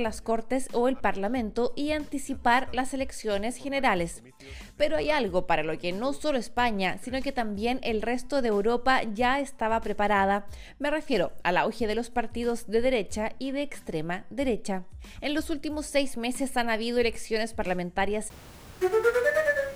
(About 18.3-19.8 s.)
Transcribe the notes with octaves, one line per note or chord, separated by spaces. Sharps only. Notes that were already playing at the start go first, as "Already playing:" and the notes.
F#4
A4
A#4
B4
D5
D#5
D5
C#5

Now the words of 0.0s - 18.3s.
las Cortes o el Parlamento y anticipar las elecciones generales. Pero hay algo para lo que no solo España, sino que también el resto de Europa ya estaba preparada. Me refiero al auge de los partidos de derecha y de extrema derecha. En los últimos seis meses han habido elecciones parlamentarias